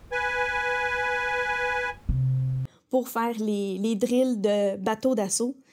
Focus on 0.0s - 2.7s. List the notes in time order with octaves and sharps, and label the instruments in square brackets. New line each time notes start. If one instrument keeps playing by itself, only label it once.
[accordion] B4 G#5
[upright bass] C3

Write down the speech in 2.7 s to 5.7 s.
pour faire les, les drills de bateaux d'assaut.